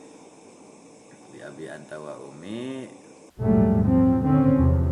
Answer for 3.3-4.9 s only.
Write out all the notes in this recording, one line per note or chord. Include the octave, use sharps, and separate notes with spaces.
A#1 D#2 G#2 F#3 G3 A3
F3 F#3 C4
D3 D#3 C4 C#4
E2 C3 F3